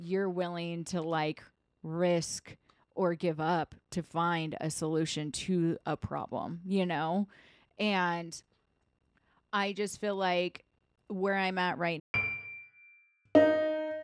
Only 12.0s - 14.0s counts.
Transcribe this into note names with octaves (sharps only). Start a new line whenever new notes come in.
D7
D#4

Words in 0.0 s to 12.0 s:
you're willing to like risk or give up to find a solution to a problem, you know? And I just feel like where I'm at right